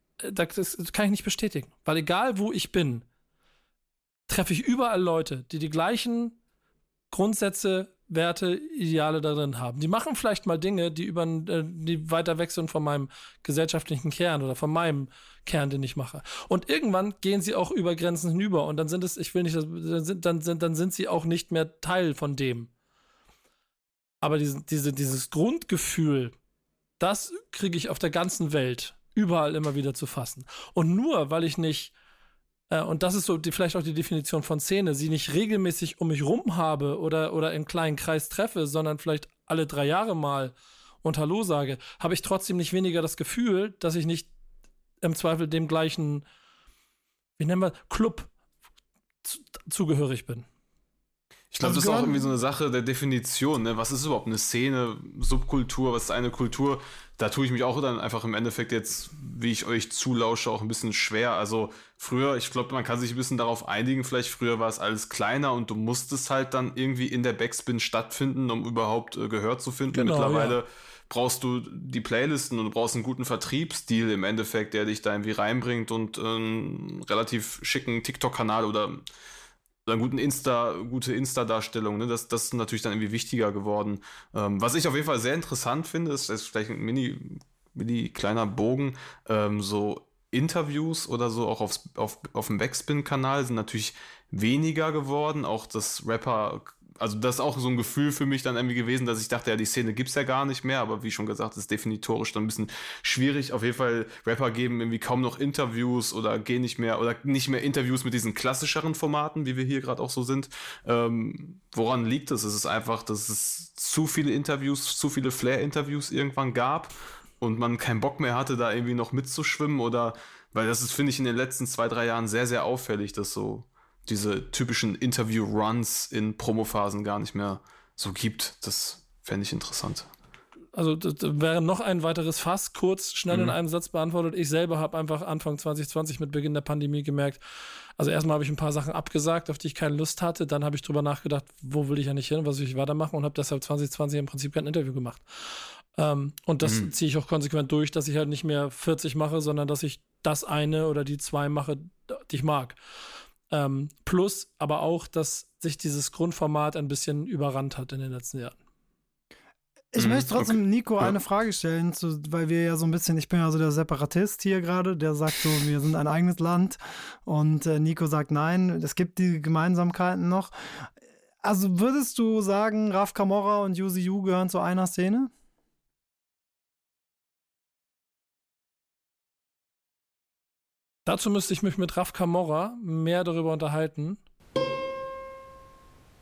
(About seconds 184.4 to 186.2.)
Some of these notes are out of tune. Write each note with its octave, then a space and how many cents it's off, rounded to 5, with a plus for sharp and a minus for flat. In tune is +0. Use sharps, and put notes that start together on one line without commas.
C5 +35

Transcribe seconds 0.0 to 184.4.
äh, das kann ich nicht bestätigen. Weil egal wo ich bin, treffe ich überall Leute, die die gleichen Grundsätze Werte, Ideale darin haben. Die machen vielleicht mal Dinge, die über äh, die weiter weg sind von meinem gesellschaftlichen Kern oder von meinem Kern, den ich mache. Und irgendwann gehen sie auch über Grenzen hinüber und dann sind es, ich will nicht, dann sind, dann sind sie auch nicht mehr Teil von dem. Aber diese, diese, dieses Grundgefühl, das kriege ich auf der ganzen Welt überall immer wieder zu fassen. Und nur weil ich nicht und das ist so die, vielleicht auch die Definition von Szene, sie nicht regelmäßig um mich rum habe oder, oder im kleinen Kreis treffe, sondern vielleicht alle drei Jahre mal und Hallo sage, habe ich trotzdem nicht weniger das Gefühl, dass ich nicht im Zweifel dem gleichen, wie nennen wir, Club zu, zugehörig bin. Ich glaube, also das ist auch irgendwie so eine Sache der Definition. Ne? Was ist überhaupt eine Szene, Subkultur, was ist eine Kultur? Da tue ich mich auch dann einfach im Endeffekt jetzt, wie ich euch zulausche, auch ein bisschen schwer. Also früher, ich glaube, man kann sich ein bisschen darauf einigen, vielleicht früher war es alles kleiner und du musstest halt dann irgendwie in der Backspin stattfinden, um überhaupt äh, Gehör zu finden. Genau, Mittlerweile ja. brauchst du die Playlisten und du brauchst einen guten Vertriebsstil im Endeffekt, der dich da irgendwie reinbringt und äh, einen relativ schicken TikTok-Kanal oder oder guten Insta, gute Insta-Darstellung, ne? das, das ist natürlich dann irgendwie wichtiger geworden. Ähm, was ich auf jeden Fall sehr interessant finde, ist, ist vielleicht ein mini, mini kleiner Bogen, ähm, so Interviews oder so auch aufs, auf, auf dem Backspin-Kanal sind natürlich weniger geworden. Auch das Rapper also das ist auch so ein Gefühl für mich dann irgendwie gewesen, dass ich dachte, ja, die Szene gibt's ja gar nicht mehr, aber wie schon gesagt, ist definitorisch dann ein bisschen schwierig. Auf jeden Fall, Rapper geben irgendwie kaum noch Interviews oder gehen nicht mehr oder nicht mehr Interviews mit diesen klassischeren Formaten, wie wir hier gerade auch so sind. Ähm, woran liegt es? Es ist einfach, dass es zu viele Interviews, zu viele Flair-Interviews irgendwann gab und man keinen Bock mehr hatte, da irgendwie noch mitzuschwimmen oder weil das ist, finde ich, in den letzten zwei, drei Jahren sehr, sehr auffällig, dass so diese typischen Interview-Runs in Promophasen gar nicht mehr so gibt. Das fände ich interessant. Also das wäre noch ein weiteres Fass, kurz, schnell mhm. in einem Satz beantwortet. Ich selber habe einfach Anfang 2020 mit Beginn der Pandemie gemerkt, also erstmal habe ich ein paar Sachen abgesagt, auf die ich keine Lust hatte. Dann habe ich drüber nachgedacht, wo will ich ja nicht hin, was will ich weitermachen und habe deshalb 2020 im Prinzip kein Interview gemacht. Ähm, und das mhm. ziehe ich auch konsequent durch, dass ich halt nicht mehr 40 mache, sondern dass ich das eine oder die zwei mache, die ich mag. Ähm, plus aber auch, dass sich dieses Grundformat ein bisschen überrannt hat in den letzten Jahren. Ich mhm, möchte trotzdem okay. Nico eine Frage stellen, zu, weil wir ja so ein bisschen, ich bin ja so der Separatist hier gerade, der sagt so, wir sind ein eigenes Land und äh, Nico sagt nein, es gibt die Gemeinsamkeiten noch. Also würdest du sagen, Raf Kamora und Yuzi Yu gehören zu einer Szene? Dazu müsste ich mich mit Raf Kamora mehr darüber unterhalten,